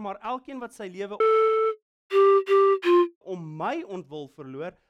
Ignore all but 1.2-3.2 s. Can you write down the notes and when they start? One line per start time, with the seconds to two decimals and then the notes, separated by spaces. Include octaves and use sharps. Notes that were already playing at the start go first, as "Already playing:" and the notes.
Already playing: A4
2.12 G4
2.48 G4
2.84 F4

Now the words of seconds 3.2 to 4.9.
om my ontwil verloor,